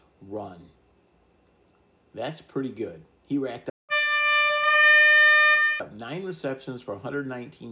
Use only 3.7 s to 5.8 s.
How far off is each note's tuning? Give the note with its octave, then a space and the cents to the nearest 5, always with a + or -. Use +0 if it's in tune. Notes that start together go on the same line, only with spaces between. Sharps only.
D5 +20
D5 +45